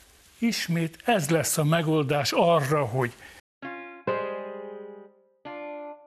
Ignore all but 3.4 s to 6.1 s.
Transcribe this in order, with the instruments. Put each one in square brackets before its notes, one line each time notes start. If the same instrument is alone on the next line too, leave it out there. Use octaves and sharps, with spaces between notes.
[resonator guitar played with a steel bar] C#4 F4
[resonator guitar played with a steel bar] G3 G#3 G#4 [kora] C5
[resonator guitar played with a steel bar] D4 F4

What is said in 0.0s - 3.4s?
ismét ez lesz a megoldás arra, hogy